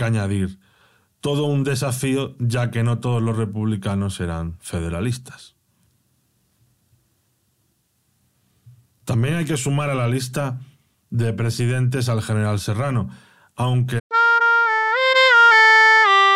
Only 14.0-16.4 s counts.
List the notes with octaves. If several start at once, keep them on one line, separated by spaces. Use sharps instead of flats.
A#4
A#4
A4
C5
C5
A#4
A4
G4